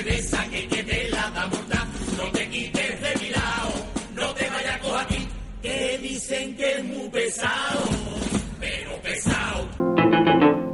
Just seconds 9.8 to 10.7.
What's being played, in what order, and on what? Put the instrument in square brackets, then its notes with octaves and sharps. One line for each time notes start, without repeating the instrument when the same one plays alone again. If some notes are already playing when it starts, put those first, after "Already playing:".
Already playing: [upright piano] A2 F3 C4 F4
[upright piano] A2 [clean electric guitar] E3
[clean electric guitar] E3
[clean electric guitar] E3 [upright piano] F3 C4 F4
[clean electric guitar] D3